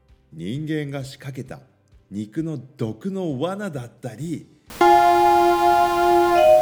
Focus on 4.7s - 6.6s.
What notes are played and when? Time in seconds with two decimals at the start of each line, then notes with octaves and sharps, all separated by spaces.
4.81 F4 G#5
6.36 D#5 F#5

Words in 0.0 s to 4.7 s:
人間が仕掛けた肉の毒の罠だったり